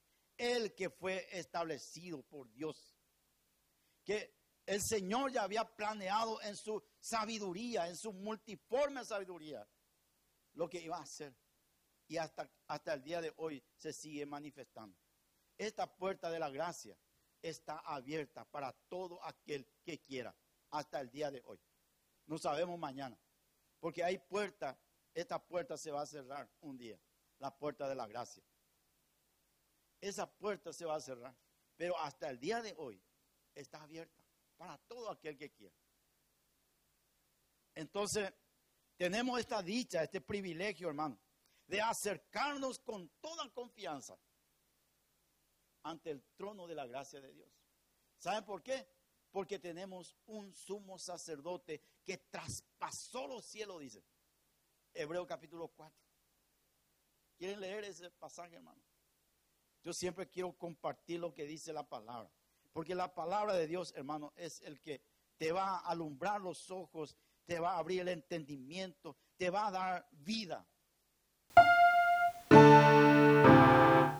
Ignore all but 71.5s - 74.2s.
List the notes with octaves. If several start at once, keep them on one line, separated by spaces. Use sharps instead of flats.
F5
D3 A3 A5
D2 A2 C3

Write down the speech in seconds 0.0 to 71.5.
El que fue establecido por Dios. Que el Señor ya había planeado en su sabiduría, en su multiforme sabiduría, lo que iba a hacer. Y hasta, hasta el día de hoy se sigue manifestando. Esta puerta de la gracia está abierta para todo aquel que quiera, hasta el día de hoy. No sabemos mañana. Porque hay puerta, esta puerta se va a cerrar un día, la puerta de la gracia. Esa puerta se va a cerrar. Pero hasta el día de hoy está abierta para todo aquel que quiera. Entonces, tenemos esta dicha, este privilegio, hermano, de acercarnos con toda confianza ante el trono de la gracia de Dios. ¿Saben por qué? porque tenemos un sumo sacerdote que traspasó los cielos, dice. Hebreo capítulo 4. ¿Quieren leer ese pasaje, hermano? Yo siempre quiero compartir lo que dice la palabra. Porque la palabra de Dios, hermano, es el que te va a alumbrar los ojos, te va a abrir el entendimiento, te va a dar vida,